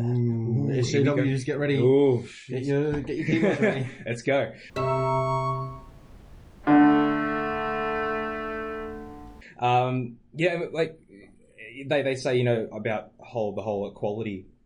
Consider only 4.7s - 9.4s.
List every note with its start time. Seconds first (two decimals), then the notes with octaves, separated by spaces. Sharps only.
4.76 C3 E5 A#5 C#6
6.67 D3 A3